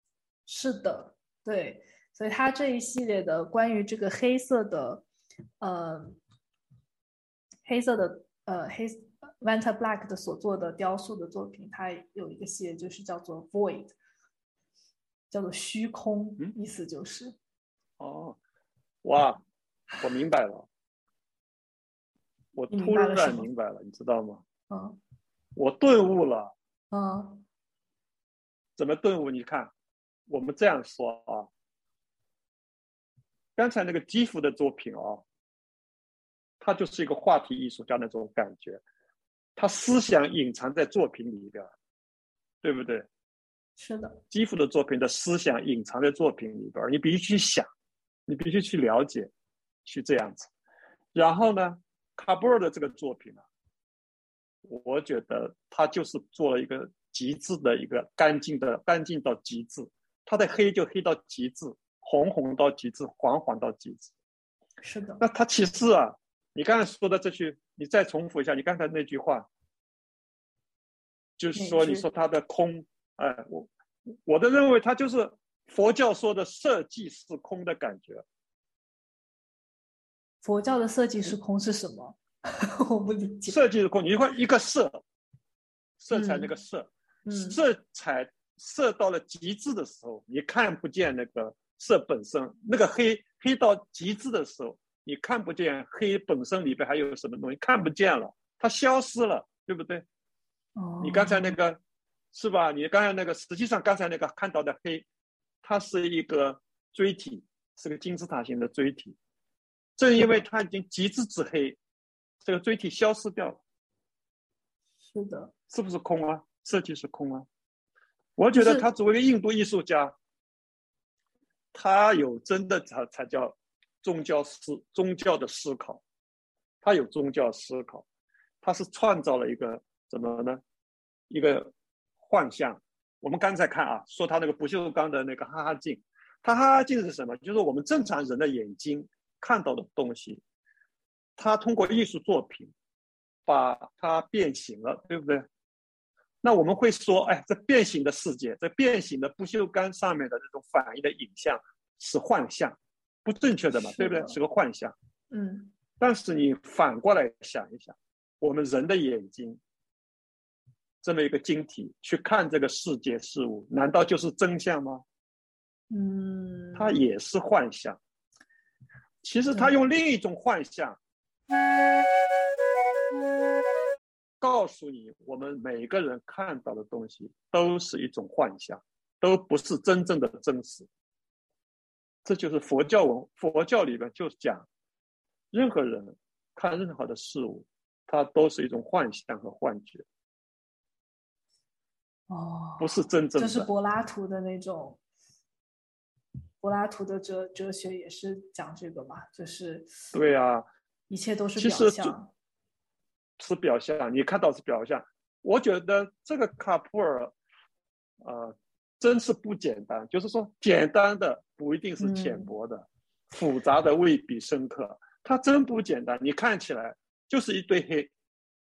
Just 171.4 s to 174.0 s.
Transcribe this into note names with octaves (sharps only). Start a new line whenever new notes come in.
C#4 F#5
C#5
C#5
C#5
B4 C#5
F#5
B4
C#5
C#4
C#5
B4
C#5 F#5
D#5
C#5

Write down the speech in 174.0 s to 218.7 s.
告诉你，我们每个人看到的东西都是一种幻象。都不是真正的真实，这就是佛教文佛教里边就讲，任何人看任何的事物，它都是一种幻象和幻觉。哦，不是真正的。这是柏拉图的那种，柏拉图的哲哲学也是讲这个嘛，就是对啊，一切都是表象，是表象，你看到是表象。我觉得这个卡普尔，呃。真是不简单，就是说，简单的不一定是浅薄的，复杂的未必深刻。它真不简单，你看起来就是一堆黑，